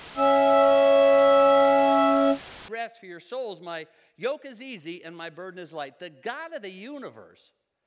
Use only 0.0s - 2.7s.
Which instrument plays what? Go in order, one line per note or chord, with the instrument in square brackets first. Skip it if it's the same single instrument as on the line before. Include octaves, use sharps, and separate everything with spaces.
[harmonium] C#4 E5